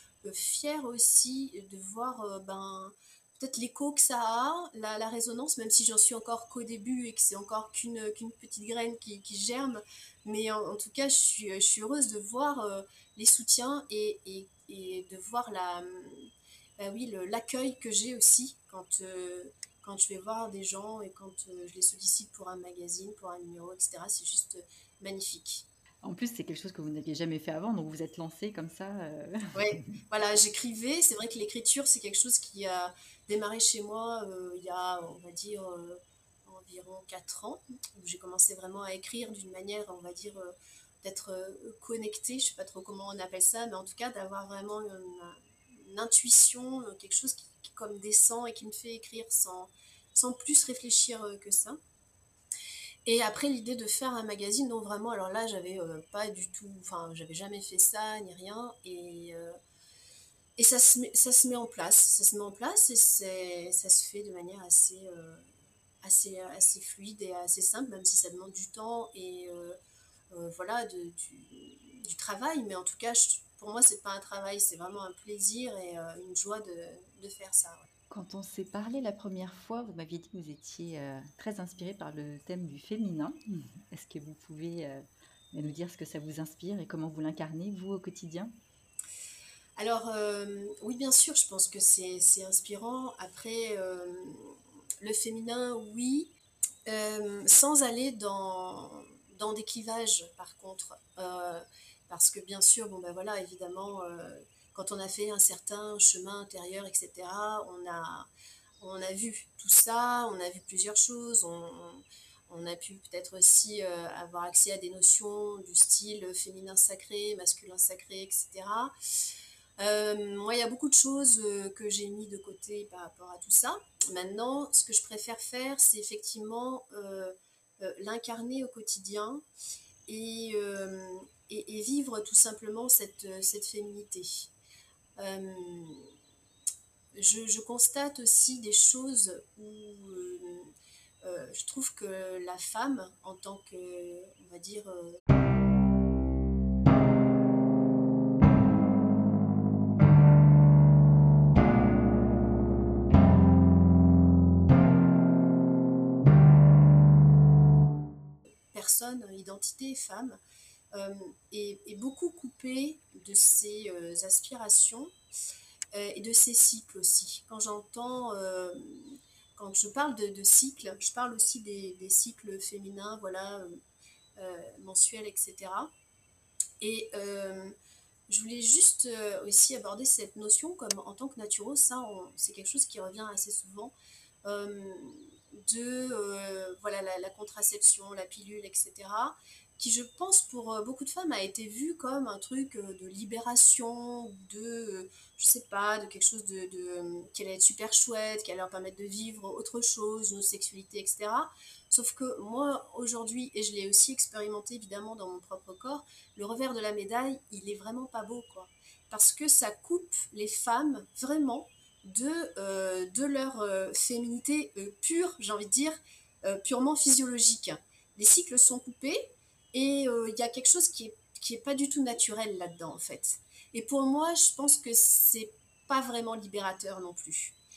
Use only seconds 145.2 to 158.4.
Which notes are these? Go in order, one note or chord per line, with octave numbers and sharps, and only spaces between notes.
C2 C3 G3
C3 D#3 G#3
G#2 D#3 G3 C4
D2 D3 G3
C2 A#2 G#3 D4
F2 C3 G3
C3 F3 A#3
D2 D3 G3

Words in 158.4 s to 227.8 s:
personne, identité femme, est, beaucoup coupée de ses aspirations et de ses cycles aussi. Quand j'entends, quand je parle de, cycles, je parle aussi des, cycles féminins, voilà, mensuels, etc. Et je voulais juste euh, aussi aborder cette notion comme en tant que naturo, ça c'est quelque chose qui revient assez souvent, euh, de euh, voilà, la, contraception, la pilule, etc., qui je pense pour beaucoup de femmes a été vu comme un truc de libération, de, je sais pas, de quelque chose de, qui allait être super chouette, qui allait leur permettre de vivre autre chose, une sexualité, etc. Sauf que moi, aujourd'hui, et je l'ai aussi expérimenté évidemment dans mon propre corps, le revers de la médaille, il est vraiment pas beau, quoi. Parce que ça coupe les femmes vraiment de, euh, leur euh, féminité euh, pure, j'ai envie de dire, purement physiologique. Les cycles sont coupés et il y a quelque chose qui est, qui est pas du tout naturel là-dedans, en fait. Et pour moi, je pense que c'est pas vraiment libérateur non plus.